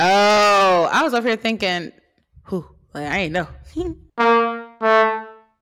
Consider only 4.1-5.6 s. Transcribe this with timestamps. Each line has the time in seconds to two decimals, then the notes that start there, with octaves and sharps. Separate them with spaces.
4.18 A#3
4.82 A3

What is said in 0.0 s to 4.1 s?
Oh, I was over here thinking, who? Like, I ain't know.